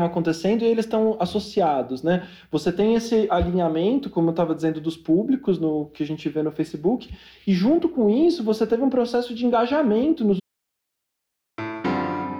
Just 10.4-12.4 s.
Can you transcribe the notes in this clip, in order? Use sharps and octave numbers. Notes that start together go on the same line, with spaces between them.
A2
F#2 D3 F3 G3 C4